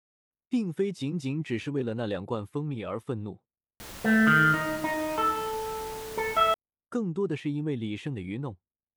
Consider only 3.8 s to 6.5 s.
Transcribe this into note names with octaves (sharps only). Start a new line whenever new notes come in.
A3
D#3
D#4
D#4
A4
A4
E5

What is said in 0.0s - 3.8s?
并非仅仅只是为了那两罐蜂蜜而愤怒，